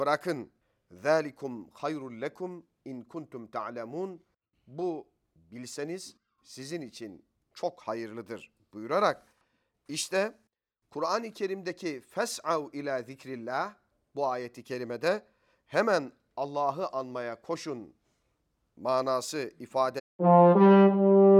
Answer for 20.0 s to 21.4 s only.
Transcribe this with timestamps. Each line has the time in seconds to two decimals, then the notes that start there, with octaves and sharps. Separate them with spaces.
20.20 F3
20.55 G3
20.90 G3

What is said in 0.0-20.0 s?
bırakın. Zalikum hayrul lekum in kuntum ta'lemun. Bu bilseniz sizin için çok hayırlıdır buyurarak işte Kur'an-ı Kerim'deki fes'av ila zikrillah bu ayeti kerimede hemen Allah'ı anmaya koşun manası ifade